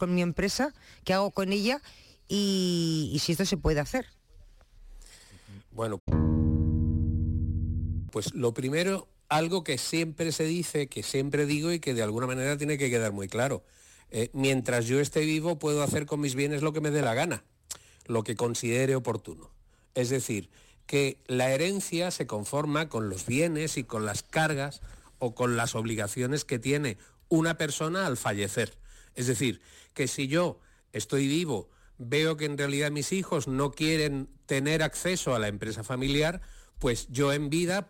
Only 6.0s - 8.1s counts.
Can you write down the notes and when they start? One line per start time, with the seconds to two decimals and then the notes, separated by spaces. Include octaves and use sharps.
6.08 F#1 D#2